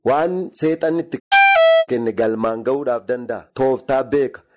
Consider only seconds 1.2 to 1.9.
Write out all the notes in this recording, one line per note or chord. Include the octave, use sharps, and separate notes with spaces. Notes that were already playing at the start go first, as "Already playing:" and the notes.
G5
E5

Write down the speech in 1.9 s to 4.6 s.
kenne galmaan gahuudhaaf danda'a. Tooftaa beeka,